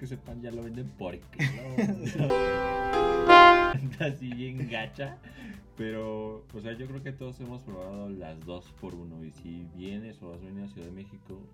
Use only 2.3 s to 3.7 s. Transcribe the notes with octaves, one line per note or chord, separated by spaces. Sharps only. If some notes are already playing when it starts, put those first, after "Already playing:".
Already playing: C4 G4 B4
F4 G#4
D#4 F4 G4